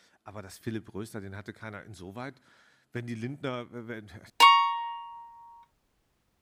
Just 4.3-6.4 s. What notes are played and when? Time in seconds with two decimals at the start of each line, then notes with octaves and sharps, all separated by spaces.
4.40 A#5 C#6